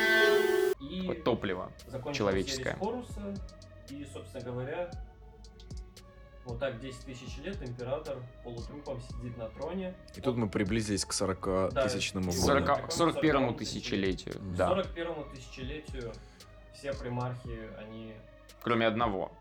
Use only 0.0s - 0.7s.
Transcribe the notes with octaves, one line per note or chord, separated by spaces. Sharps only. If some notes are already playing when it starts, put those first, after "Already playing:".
Already playing: A3 F4 G4
F#4 G#4